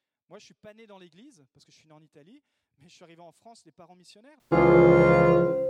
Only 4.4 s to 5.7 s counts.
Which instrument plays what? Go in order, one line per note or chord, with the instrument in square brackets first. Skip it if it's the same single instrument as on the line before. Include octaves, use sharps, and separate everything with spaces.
[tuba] C#2 [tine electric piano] E3 F3 [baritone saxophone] F4 [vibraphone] C5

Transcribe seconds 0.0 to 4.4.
Moi, je suis pas né dans l'église parce que je suis né en Italie, mais je suis arrivé en France des parents missionnaires.